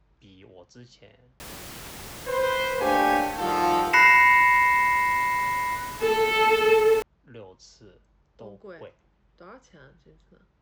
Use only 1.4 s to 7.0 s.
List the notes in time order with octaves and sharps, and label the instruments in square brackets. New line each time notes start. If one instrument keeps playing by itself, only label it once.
[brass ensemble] B4 C5
A3 A#3 D4 G4 C#5 G#5
D#3 F3 G3 F4 F#4 A4
[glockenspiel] B5 F#6 A#6 C7 C#7 E7
[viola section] A4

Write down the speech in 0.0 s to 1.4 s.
比我之前